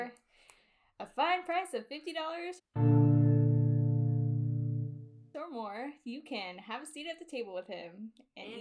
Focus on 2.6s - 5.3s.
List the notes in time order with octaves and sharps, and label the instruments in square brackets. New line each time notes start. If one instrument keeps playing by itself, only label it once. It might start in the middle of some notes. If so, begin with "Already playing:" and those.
[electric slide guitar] A#2 D3 D4 A4